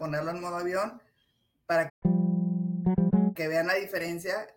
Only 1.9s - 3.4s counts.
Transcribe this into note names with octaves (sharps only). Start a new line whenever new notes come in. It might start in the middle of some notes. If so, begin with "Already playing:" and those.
F3 G3
F#3
F3 G3
F#3 G#3